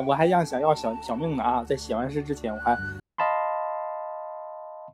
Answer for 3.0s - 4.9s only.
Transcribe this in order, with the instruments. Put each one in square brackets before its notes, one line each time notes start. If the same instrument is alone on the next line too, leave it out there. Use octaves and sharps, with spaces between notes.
[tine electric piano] D#5 F5 A5 B5 C6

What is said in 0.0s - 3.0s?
我还要想要小小命呢啊！在写完诗之前，我还